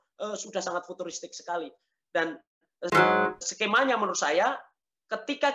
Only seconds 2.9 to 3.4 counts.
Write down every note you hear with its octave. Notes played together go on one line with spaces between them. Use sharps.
G#2 F#3 G#3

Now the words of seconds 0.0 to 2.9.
eh, sudah sangat futuristik sekali. Dan eh,